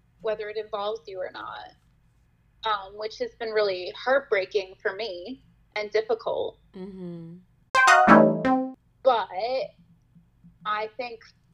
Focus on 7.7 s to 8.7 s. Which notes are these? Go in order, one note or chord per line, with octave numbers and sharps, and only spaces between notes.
C5 G5
F#4 D#5 F5 A#5 D#6 F#6
E3 G3 A3 C#4 D#4 E4
C4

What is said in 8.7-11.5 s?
but i think